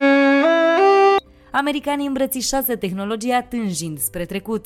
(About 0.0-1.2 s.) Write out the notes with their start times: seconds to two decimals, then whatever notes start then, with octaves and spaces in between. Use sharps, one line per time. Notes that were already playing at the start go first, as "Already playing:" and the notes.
Already playing: C#4
0.43 E4
0.78 G4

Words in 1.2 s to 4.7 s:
Americanii îmbrățișează tehnologia tânjind spre trecut.